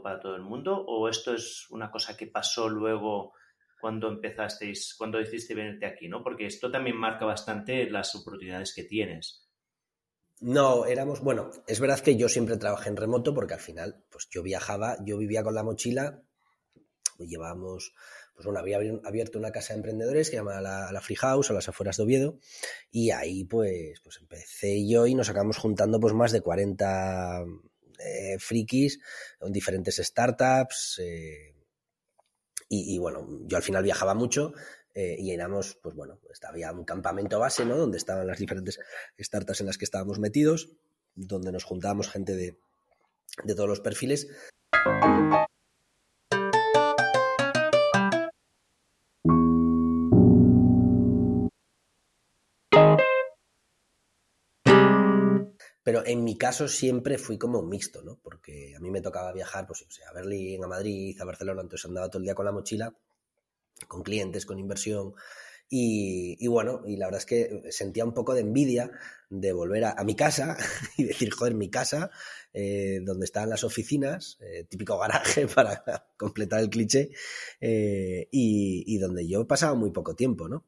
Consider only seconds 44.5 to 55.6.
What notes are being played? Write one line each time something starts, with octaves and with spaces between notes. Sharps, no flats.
D#6 F6 G#6 B6 C7
G#1 C5
F2 G#3 A#3 D#4 G#5 C#6
D#3
D#5 G#5 A5 C#6
G3
A4
D4
G5
C5
C#4
D#4
D5
G3
E4
E2 C#6
A#1 F#2 B2
D#3 G#4 D#5 A#5
C5
C3 G3 G#3